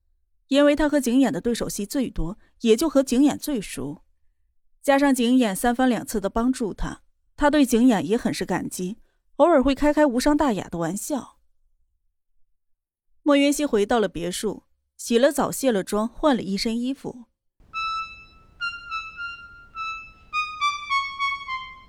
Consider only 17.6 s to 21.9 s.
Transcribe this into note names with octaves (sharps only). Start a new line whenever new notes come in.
E6
F6
E6
F6
E6
D#6
D6
C#6
C#6
C6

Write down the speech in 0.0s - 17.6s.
因为他和景琰的对手戏最多，也就和景琰最熟，加上景琰三番两次的帮助他，他对景琰也很是感激，偶尔会开开无伤大雅的玩笑。莫云熙回到了别墅，洗了澡，卸了妆，换了一身衣服。